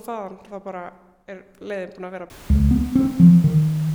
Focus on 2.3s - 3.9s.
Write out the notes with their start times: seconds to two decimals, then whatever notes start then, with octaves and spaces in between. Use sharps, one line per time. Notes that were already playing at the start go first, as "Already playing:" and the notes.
2.50 C#2
2.71 B3
2.95 C4
3.20 F3
3.44 D#3